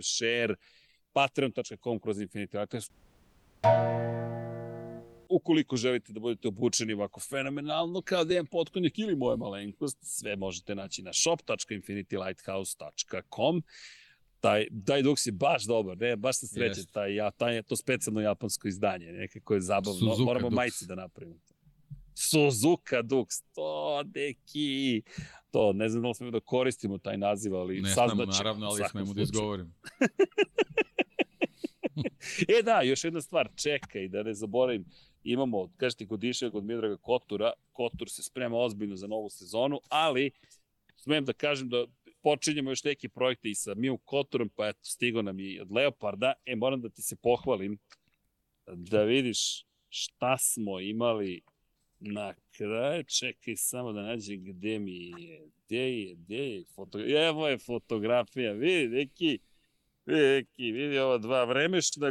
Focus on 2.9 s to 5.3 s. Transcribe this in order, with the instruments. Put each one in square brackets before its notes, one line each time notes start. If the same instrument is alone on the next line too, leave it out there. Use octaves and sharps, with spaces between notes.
[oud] A#2 E3 [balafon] E5 F#5 A#5